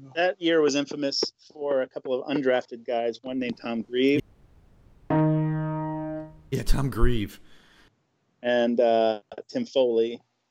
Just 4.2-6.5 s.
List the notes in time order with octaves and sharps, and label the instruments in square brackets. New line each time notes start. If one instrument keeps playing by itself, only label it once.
[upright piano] D#3